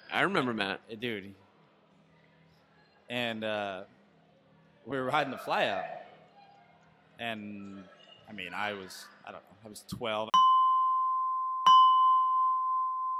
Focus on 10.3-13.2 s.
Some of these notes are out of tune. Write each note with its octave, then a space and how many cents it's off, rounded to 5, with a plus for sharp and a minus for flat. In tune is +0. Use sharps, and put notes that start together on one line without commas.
C6 -15
C6 -20